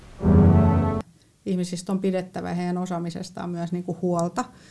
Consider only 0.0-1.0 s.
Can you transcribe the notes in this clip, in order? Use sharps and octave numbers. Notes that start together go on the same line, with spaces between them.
F#1 E2 C#3 G3
A3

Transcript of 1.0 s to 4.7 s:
ihmisistä on pidettävä heidän osaamisestaan myös niin kuin huolta.